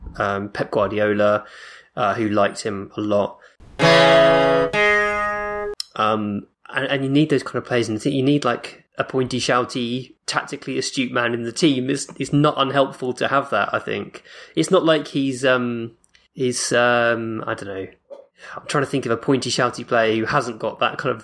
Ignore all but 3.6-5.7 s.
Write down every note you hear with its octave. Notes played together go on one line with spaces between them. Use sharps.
C#3 E3 C#4
G#3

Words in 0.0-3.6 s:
um, Pep Guardiola, uh, who liked him a lot.